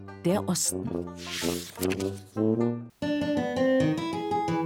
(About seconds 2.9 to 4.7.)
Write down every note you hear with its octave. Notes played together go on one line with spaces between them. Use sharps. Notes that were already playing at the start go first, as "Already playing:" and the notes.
D4
D4
B3
C4
D#3
E4
G#4
G#4
E3